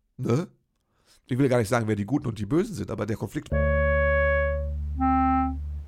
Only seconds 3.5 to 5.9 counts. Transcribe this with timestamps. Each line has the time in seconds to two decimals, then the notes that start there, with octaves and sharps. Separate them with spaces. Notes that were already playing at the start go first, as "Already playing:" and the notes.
3.52 D2 C#5
4.98 C4